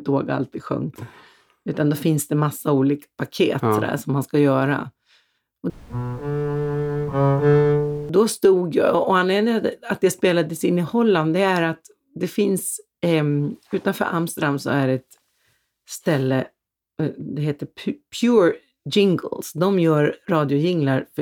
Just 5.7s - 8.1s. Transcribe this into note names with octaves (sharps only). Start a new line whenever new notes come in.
B2
D3
C#3
D3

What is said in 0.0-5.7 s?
inte ihåg allt vi sjöng. Utan då finns det massa olika paket Ja. sådär, som man ska göra. Och